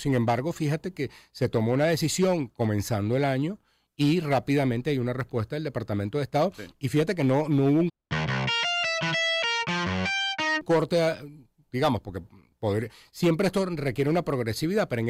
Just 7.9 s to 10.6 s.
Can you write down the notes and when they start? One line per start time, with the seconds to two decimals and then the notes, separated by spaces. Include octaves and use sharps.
8.12 D#2
8.28 C2
8.49 A#4
8.64 F5
8.84 E5
9.02 E3
9.14 E5
9.44 A#4
9.68 F3
9.86 F#2
10.06 G5
10.39 D#4